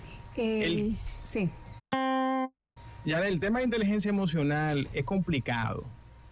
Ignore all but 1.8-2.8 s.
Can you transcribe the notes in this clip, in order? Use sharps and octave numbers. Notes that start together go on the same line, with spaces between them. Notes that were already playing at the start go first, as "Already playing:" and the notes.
C4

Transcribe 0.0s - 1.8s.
El, sí.